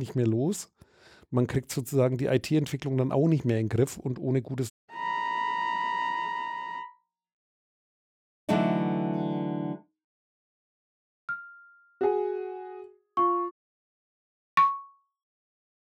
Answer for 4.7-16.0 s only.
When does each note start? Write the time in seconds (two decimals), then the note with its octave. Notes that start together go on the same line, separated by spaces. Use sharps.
4.93 A#5 B5
8.49 D3 E3 F#3 A3 D#4 E4
11.29 F6
12.01 F#4 G#4
13.17 F4 C#6
14.57 C#6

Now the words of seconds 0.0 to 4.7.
nicht mehr los. Man kriegt sozusagen die IT-Entwicklung dann auch nicht mehr in den Griff und ohne gutes